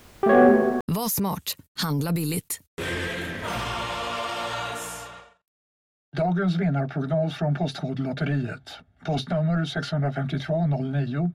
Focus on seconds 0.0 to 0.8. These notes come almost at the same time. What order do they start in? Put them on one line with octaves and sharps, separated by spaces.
G4 A3 C#5 B3 F#4